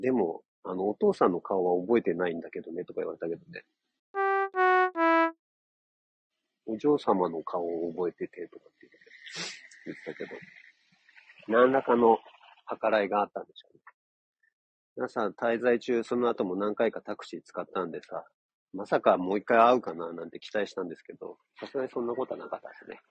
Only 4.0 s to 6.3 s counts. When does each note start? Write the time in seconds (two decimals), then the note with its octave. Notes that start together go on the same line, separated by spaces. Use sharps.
4.16 G4
4.56 F#4
4.97 E4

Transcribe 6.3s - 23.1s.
お嬢様の顔を覚えてて、とかって言ってたけど、何らかの計らいがあったんでしょうね。皆さん滞在中、その後も何回かタクシー使ったんでさ、まさかもう一回会うかななんて期待したんですけど、さすがにそんなことはなかったですね。